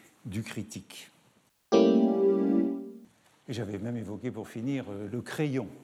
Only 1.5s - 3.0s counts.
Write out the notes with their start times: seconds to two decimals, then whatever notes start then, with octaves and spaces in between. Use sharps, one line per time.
1.72 G3 A3 A#3 C#4 E4 G4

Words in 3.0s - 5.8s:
J'avais même évoqué pour finir le crayon,